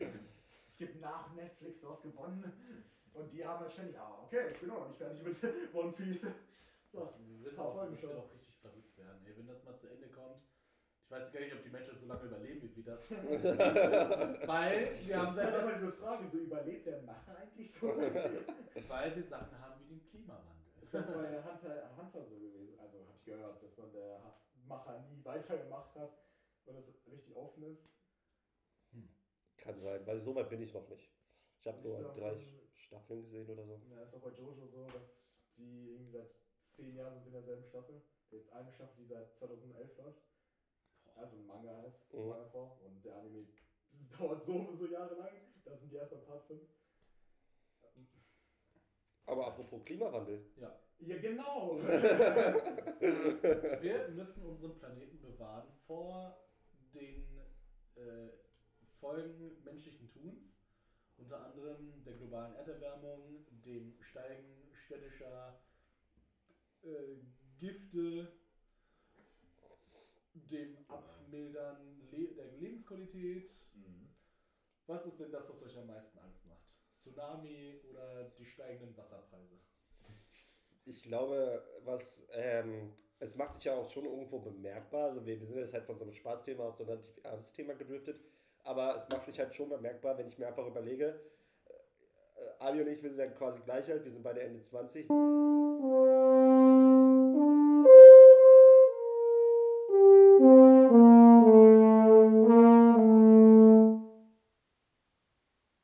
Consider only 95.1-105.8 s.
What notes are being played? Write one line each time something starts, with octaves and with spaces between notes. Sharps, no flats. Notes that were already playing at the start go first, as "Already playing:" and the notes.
Already playing: D4
C4
D4
C5
C5
A#4
G4
C4
A#3
A3
A#3
A3